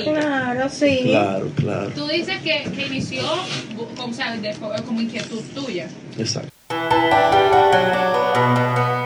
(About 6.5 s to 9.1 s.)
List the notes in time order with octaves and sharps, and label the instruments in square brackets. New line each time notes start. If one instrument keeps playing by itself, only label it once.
[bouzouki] E3
[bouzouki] E3 [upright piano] A5
[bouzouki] D4 [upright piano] G5
[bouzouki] G3 [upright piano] G5
[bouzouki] F#4 [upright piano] F#5
[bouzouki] F#3
D4
B3
B2
B2
B3